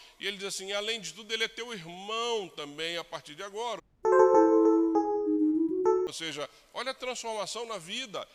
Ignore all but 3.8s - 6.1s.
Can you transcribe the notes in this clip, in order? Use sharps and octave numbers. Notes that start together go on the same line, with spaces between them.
F#4 A4
C5
A4
E4 A4
A4
G#4
D#4
D#4
E4
F#4
F#4 A4